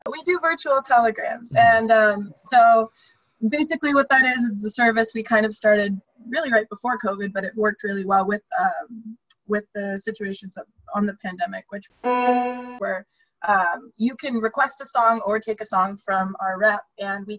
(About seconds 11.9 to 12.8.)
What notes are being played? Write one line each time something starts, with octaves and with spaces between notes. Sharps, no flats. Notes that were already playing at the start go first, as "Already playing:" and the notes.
B3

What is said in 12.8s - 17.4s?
were um, you can request a song or take a song from our rep, and we